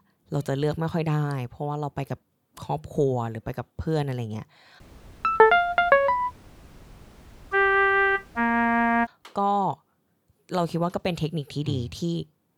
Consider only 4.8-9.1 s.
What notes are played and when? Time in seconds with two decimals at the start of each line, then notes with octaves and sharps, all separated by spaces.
5.25 E6
5.40 A4
5.51 F5
5.78 F5
5.92 C#5
6.08 B5
7.52 G4
8.36 A#3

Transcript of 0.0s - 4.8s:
เราจะเลือกไม่ค่อยได้ เพราะว่าเราไปกับครอบครัวหรือไปกับเพื่อนอะไรเงี้ย